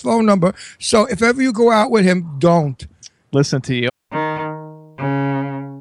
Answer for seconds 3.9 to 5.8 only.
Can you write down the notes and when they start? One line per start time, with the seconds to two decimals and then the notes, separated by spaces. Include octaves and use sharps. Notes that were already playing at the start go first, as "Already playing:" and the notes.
4.12 D#3
4.97 C#3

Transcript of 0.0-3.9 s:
phone number. So if ever you go out with him, don't. Listen to you.